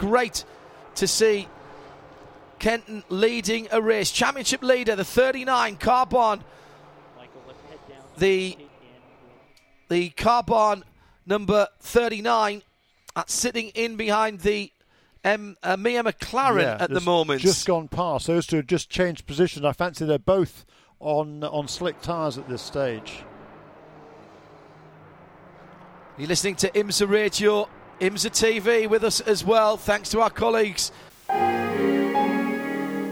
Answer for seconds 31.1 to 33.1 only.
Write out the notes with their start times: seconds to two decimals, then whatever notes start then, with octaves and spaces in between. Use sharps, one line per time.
31.29 G2 F3 A#3 F4 G#4 G5
31.71 F3 G#3 C#4 G4 A#4
32.14 G3 A#3 C#4 G#4 C#5 G#5
32.57 D#3 G3 C#4 G#4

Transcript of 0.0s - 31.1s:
great to see Kenton leading a race. Championship leader, the 39 Carbahn. The the Carbahn number 39 at sitting in behind the um, uh, Mia McLaren Yeah, at the moment. Just gone past. Those two have just changed position. I fancy they're both on on slick tyres at this stage. You're listening to IMSA Radio, IMSA TV with us as well. Thanks to our colleagues